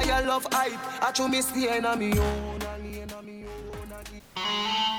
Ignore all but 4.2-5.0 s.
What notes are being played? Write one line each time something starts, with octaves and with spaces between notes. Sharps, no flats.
F#3
G#3
A3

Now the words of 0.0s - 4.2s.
you love hype. I true me stay in me own.